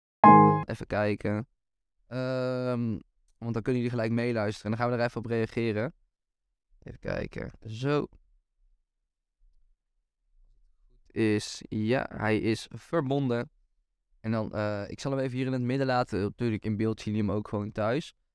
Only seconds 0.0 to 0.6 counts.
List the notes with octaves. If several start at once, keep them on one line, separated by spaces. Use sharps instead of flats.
G#2 D#3 G#3 G#5 C6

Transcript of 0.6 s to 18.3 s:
Even kijken. Ehm... Want dan kunnen jullie gelijk meeluisteren. En dan gaan we er even op reageren. Even kijken. Zo. Is, ja, hij is verbonden. En dan, eh, ik zal hem even hier in het midden laten. Natuurlijk in beeld zien jullie hem ook gewoon thuis.